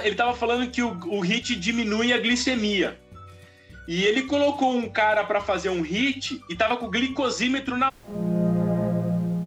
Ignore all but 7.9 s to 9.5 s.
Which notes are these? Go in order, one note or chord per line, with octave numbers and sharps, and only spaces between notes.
A#1 F3 G#3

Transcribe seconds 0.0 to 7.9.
Ele tava falando que o, o hit diminui a glicemia. E ele colocou um cara para fazer um hit e tava com o glicosímetro na